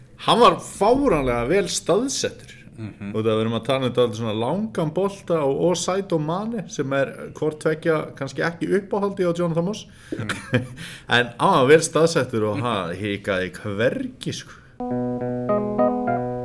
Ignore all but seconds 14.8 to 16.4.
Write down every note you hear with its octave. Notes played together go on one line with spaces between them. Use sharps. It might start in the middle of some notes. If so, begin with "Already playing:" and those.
Already playing: B3
B2
B2
G#3 D#5
B3 D#5
B2 F5